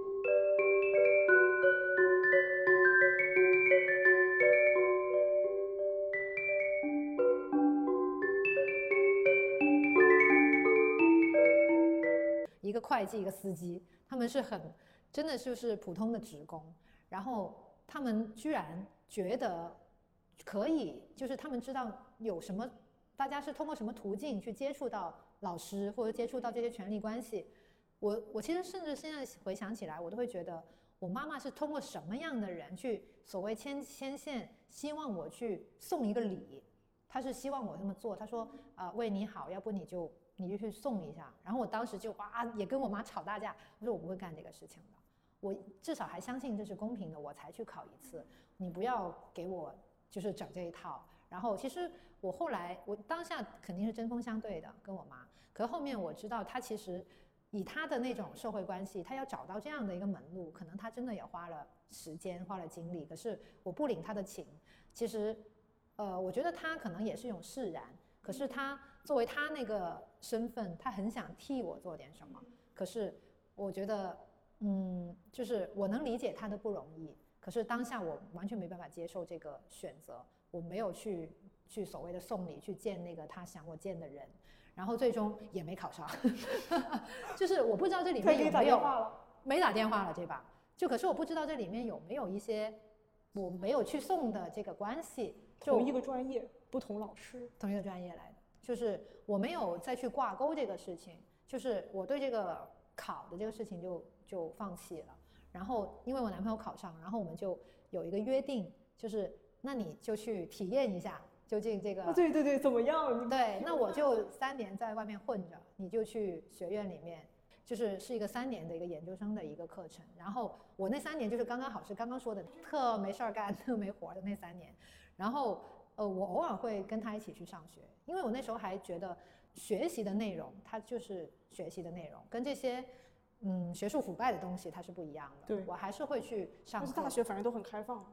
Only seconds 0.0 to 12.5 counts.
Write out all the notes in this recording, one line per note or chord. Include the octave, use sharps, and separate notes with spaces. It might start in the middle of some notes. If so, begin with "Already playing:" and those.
Already playing: G4
B4 D5 E7
G4 D7
E7
B4 D5 C#7
D7
F#4 F#6
C#5 F#6
F#4 A6
A6
C#5 B6
F#4 A6
G6
C#5 B6
C#7
F#4 D7
D7
C#7
C#5 B6
A6
F#4 A6
B4 D5 C#7
D7
C#7
F#4
B4 D5
G4
D5
G4 B6
D7
D5
C#7
D4
F#4 B4
D4
F#4 B4
G4 A6
E7
C#5
D7
G4 C#7
C#5 D7
D4 E7
D7
F#4 A4 A6
B6
C#7
D4 D7
C#7
F#4 A4
D7
E4 E7
C#7
B4 D5
C#7
E4 C#7
B4 D5 B6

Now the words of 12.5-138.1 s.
一个会计一个司机，他们是很。真的就是普通的职工，然后他们居然觉得可以，就是他们知道有什么，大家是通过什么途径去接触到老师或者接触到这些权力关系。我我其实甚至现在回想起来，我都会觉得我妈妈是通过什么样的人去所谓牵牵线，希望我去送一个礼，她是希望我这么做。她说啊，为你好，要不你就你就去送一下。然后我当时就哇，也跟我妈吵大架，我说我不会干这个事情的。我至少还相信这是公平的，我才去考一次。你不要给我就是整这一套。然后其实我后来我当下肯定是针锋相对的跟我妈，可后面我知道他其实以他的那种社会关系，他要找到这样的一个门路，可能他真的也花了时间花了精力。可是我不领他的情，其实呃，我觉得他可能也是一种释然。可是他作为他那个身份，他很想替我做点什么。可是我觉得。嗯，就是我能理解他的不容易，可是当下我完全没办法接受这个选择，我没有去去所谓的送礼去见那个他想我见的人，然后最终也没考上，就是我不知道这里面有没有没打电话了，这把？就可是我不知道这里面有没有一些我没有去送的这个关系，同一个专业不同老师，同一个专业来的，就是我没有再去挂钩这个事情，就是我对这个。考的这个事情就就放弃了，然后因为我男朋友考上，然后我们就有一个约定，就是那你就去体验一下究竟这个对对对怎么样？对，那我就三年在外面混着，你就去学院里面，就是是一个三年的一个研究生的一个课程。然后我那三年就是刚刚好是刚刚说的特没事儿干、特没活的那三年。然后呃，我偶尔会跟他一起去上学，因为我那时候还觉得。学习的内容，它就是学习的内容，跟这些嗯学术腐败的东西它是不一样的。对，我还是会去上课。大学反正都很开放。